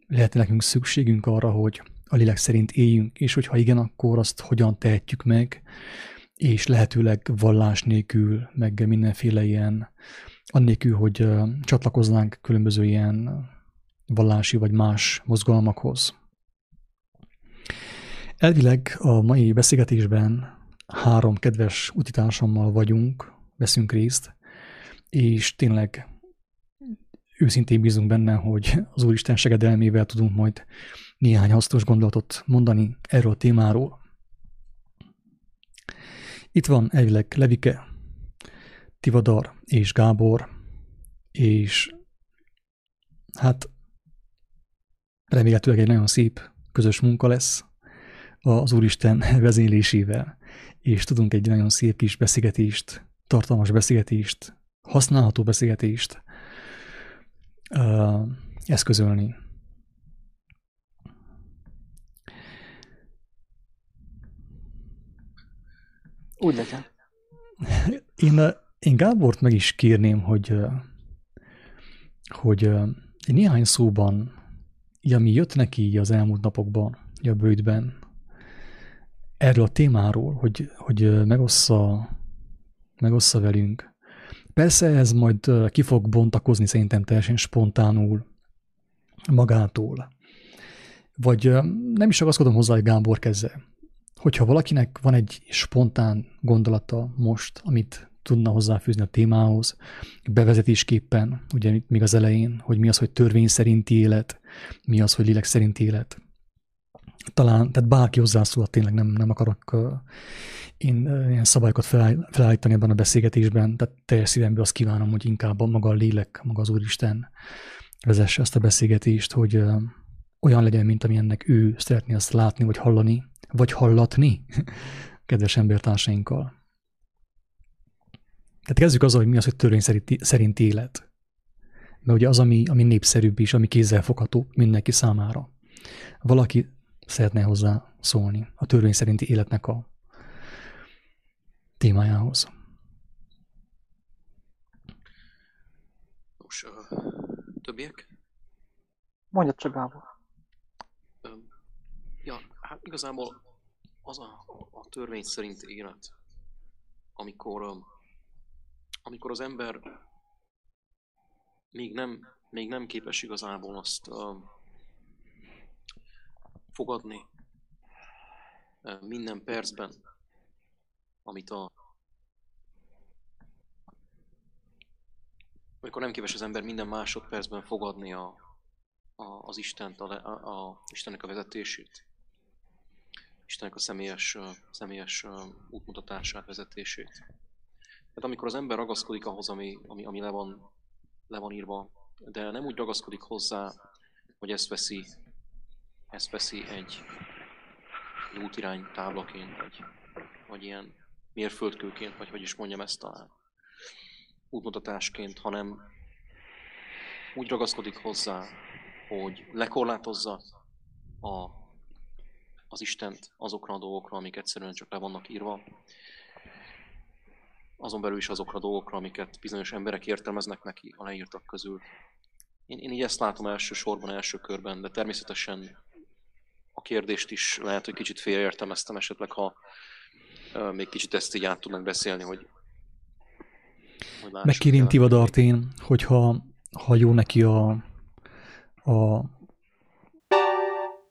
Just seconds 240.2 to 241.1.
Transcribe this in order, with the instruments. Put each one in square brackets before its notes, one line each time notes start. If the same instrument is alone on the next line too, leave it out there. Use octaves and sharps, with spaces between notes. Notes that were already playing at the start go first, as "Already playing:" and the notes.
[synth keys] F#4 G4 D5 A5 A#5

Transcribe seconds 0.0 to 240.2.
lehet nekünk szükségünk arra, hogy a lélek szerint éljünk, és hogyha igen, akkor azt hogyan tehetjük meg, és lehetőleg vallás nélkül, meg mindenféle ilyen, annélkül, hogy csatlakoznánk különböző ilyen vallási vagy más mozgalmakhoz. Elvileg a mai beszélgetésben három kedves utitársammal vagyunk, veszünk részt, és tényleg őszintén bízunk benne, hogy az Úristen segedelmével tudunk majd néhány hasznos gondolatot mondani erről a témáról. Itt van elvileg Levike, Tivadar és Gábor, és hát remélhetőleg egy nagyon szép közös munka lesz az Úristen vezélésével, és tudunk egy nagyon szép kis beszélgetést, tartalmas beszélgetést, használható beszélgetést uh, eszközölni. Úgy legyen. Én, én Gábort meg is kérném, hogy, hogy néhány szóban ami jött neki az elmúlt napokban, a bőjtben, erről a témáról, hogy, hogy megossza, megossza velünk. Persze ez majd ki fog bontakozni szerintem teljesen spontánul magától. Vagy nem is ragaszkodom hozzá, hogy Gábor kezdze. Hogyha valakinek van egy spontán gondolata most, amit tudna hozzáfűzni a témához, bevezetésképpen, ugye még az elején, hogy mi az, hogy törvény szerinti élet, mi az, hogy lélek szerinti élet. Talán, tehát bárki hozzászólhat, tényleg nem, nem akarok uh, én uh, ilyen szabályokat felállítani ebben a beszélgetésben, tehát teljes szívemből azt kívánom, hogy inkább a maga a lélek, maga az Úristen vezesse ezt a beszélgetést, hogy uh, olyan legyen, mint ami ennek ő szeretné azt látni, vagy hallani, vagy hallatni kedves embertársainkkal. Tehát kezdjük azzal, hogy mi az, hogy törvény szerinti élet. Mert ugye az, ami, ami népszerűbb is, ami kézzelfogható mindenki számára. Valaki szeretne hozzá szólni a törvény szerinti életnek a témájához. Nos, uh, többiek? Mondja csak, Gábor. Ja, hát igazából az a, a törvény szerint élet, amikor amikor az ember még nem, még nem képes igazából azt uh, fogadni uh, minden percben, amit a amikor nem képes az ember minden másodpercben fogadni a, a, az Istent, a, a, a, Istennek a vezetését, Istennek a személyes, személyes útmutatását, vezetését. Tehát amikor az ember ragaszkodik ahhoz, ami, ami, ami le, van, le van írva de nem úgy ragaszkodik hozzá, hogy ezt veszi, ezt veszi egy útirány táblaként, vagy, vagy ilyen mérföldkőként, vagy hogy is mondjam ezt talán útmutatásként, hanem úgy ragaszkodik hozzá, hogy lekorlátozza a, az Istent azokra a dolgokra, amik egyszerűen csak le vannak írva, azon belül is azokra a dolgokra, amiket bizonyos emberek értelmeznek neki a leírtak közül. Én, én így ezt látom elsősorban, első körben, de természetesen a kérdést is lehet, hogy kicsit félreértelmeztem esetleg, ha uh, még kicsit ezt így át tudnak beszélni, hogy, hogy Megkérném Tivadart én, hogyha ha jó neki a, a